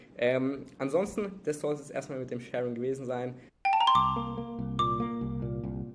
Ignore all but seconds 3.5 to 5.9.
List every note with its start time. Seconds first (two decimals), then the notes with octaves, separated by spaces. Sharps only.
3.65 G5
3.73 A5
3.80 A#5
3.87 C6
3.95 C2 D6
4.16 A#3
4.37 A#3
4.59 C2
4.79 A#2 D6
5.00 A#3
5.21 C2
5.42 A#2
5.64 C2